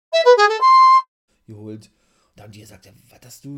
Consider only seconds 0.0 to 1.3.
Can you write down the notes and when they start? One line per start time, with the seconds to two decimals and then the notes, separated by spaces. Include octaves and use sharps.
0.13 E5
0.25 B4
0.36 G#4
0.48 A4
0.60 C6